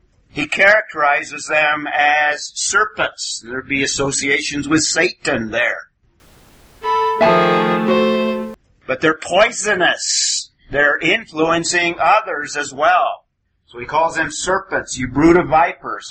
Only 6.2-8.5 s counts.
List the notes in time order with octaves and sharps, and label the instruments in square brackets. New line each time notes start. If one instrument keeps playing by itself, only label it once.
[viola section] A4 [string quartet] B5
[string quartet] D#3 F3 G#4 [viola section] A3 [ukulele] E5 G#5 A5
[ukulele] F#4 [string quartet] C5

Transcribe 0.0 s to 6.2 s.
He characterizes them as serpents. There'd be associations with Satan there.